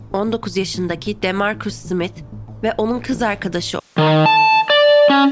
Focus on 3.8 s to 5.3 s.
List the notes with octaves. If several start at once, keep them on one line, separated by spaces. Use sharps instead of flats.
D#3
A5
D5
C#4